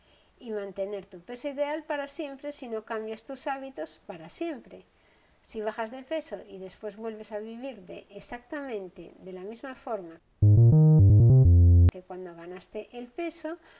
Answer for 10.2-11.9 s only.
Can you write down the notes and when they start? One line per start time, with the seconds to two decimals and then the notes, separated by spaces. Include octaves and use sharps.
10.42 G#2
10.57 A#2
10.72 D#3
10.99 G2
11.10 G#2
11.20 A#2
11.30 C3
11.45 F2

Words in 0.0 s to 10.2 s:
y mantener tu peso ideal para siempre si no cambias tus hábitos para siempre. Si bajas de peso y después vuelves a vivir de exactamente de la misma forma